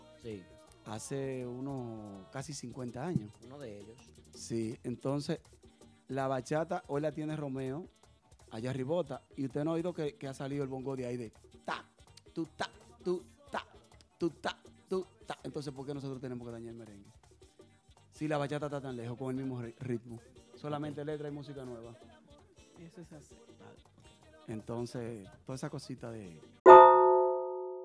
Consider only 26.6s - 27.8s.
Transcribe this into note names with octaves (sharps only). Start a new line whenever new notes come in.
F#4 C5 E5 A5 A#5 D#6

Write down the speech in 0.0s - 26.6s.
Sí. Hace unos casi 50 años. Uno de ellos. Sí, entonces la bachata hoy la tiene Romeo, allá arribota, y usted no ha oído que, que ha salido el bongo de ahí de ta, tu ta, tu ta, tu ta, tu ta. Entonces, ¿por qué nosotros tenemos que dañar el merengue? Si la bachata está tan lejos con el mismo ri- ritmo, solamente letra y música nueva. eso es así. Entonces, toda esa cosita de,